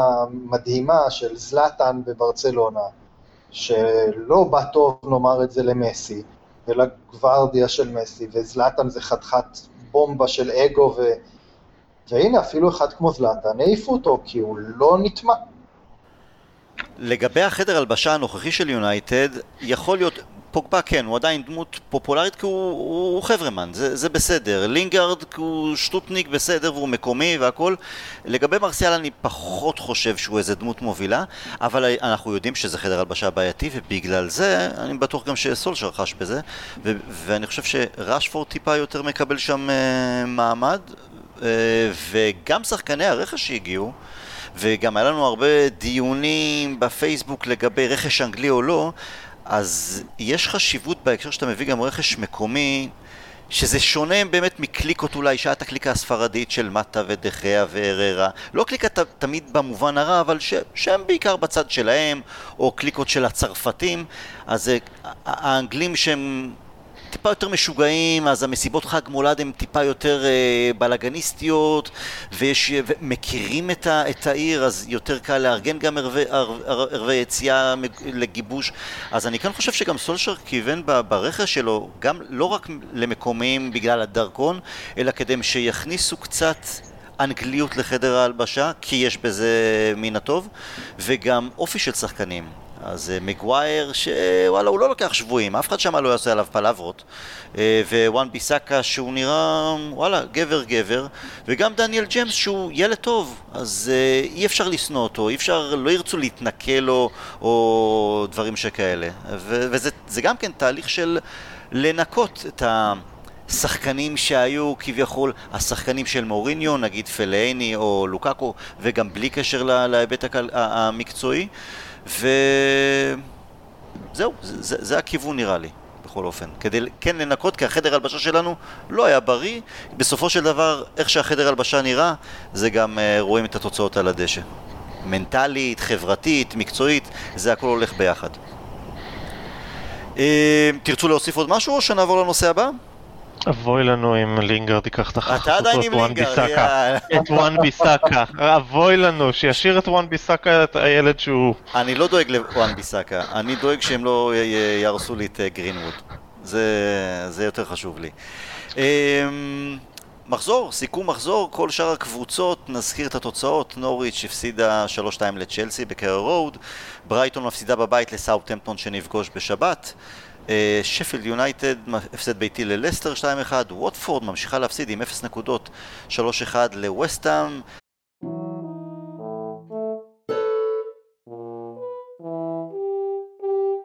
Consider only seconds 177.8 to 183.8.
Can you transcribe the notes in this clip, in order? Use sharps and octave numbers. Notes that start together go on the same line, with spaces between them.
E3 F#3
D#4
A2
A3
A4 B4 C#5
A#2
B4
E3
G4
G4